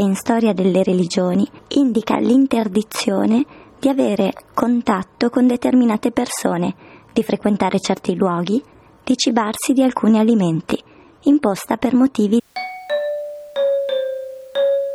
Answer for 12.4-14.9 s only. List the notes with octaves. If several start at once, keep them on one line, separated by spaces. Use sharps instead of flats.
F#5
D5
C#5
C5
C#5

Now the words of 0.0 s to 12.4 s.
in storia delle religioni indica l'interdizione di avere contatto con determinate persone, di frequentare certi luoghi, di cibarsi di alcuni alimenti, imposta per motivi